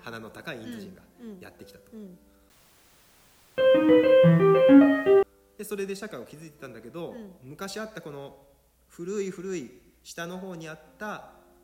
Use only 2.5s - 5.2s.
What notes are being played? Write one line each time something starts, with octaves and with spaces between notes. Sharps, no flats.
C5
D#4
B4
C5
E3
G4
C5
C#4
D#5
G4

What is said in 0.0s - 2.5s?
鼻の高いインド人がやってきたと、うん。